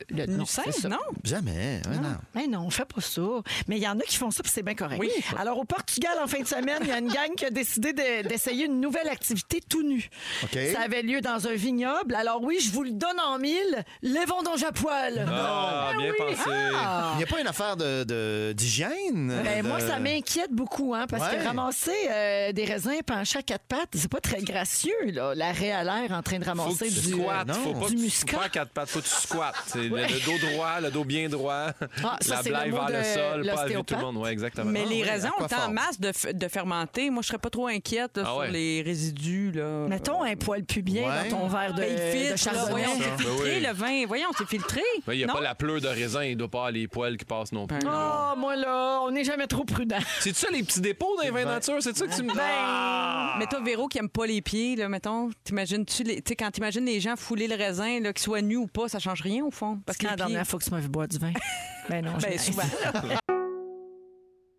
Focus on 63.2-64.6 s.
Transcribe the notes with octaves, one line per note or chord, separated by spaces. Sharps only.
F#4